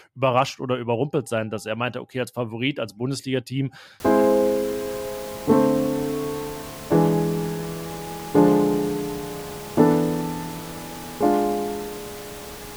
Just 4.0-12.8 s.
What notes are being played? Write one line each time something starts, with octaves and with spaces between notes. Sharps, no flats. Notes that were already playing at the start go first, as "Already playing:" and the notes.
G#3 C4 E4 G#4 C5
D3 A3 C4
E3 G#3 D4
D3 F3 G#3 D4
E3 B3 D4 A4
G#3 D4 F4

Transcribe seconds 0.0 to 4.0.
überrascht oder überrumpelt sein, dass er meinte, okay, als Favorit, als Bundesliga-Team